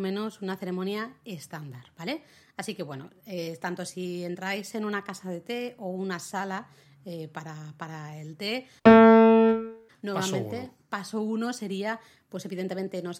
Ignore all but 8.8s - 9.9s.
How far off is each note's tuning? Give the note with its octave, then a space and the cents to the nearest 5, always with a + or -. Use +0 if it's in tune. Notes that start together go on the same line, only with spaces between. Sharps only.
A3 +35